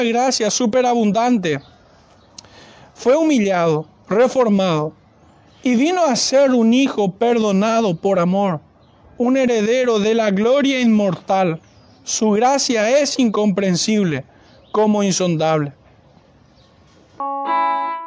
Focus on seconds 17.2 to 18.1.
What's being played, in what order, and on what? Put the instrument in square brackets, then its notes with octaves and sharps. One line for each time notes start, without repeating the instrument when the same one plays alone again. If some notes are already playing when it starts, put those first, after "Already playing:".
Already playing: [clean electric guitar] C#4
[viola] E4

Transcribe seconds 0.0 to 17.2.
gracia superabundante fue humillado, reformado y vino a ser un hijo perdonado por amor, un heredero de la gloria inmortal. Su gracia es incomprensible como insondable.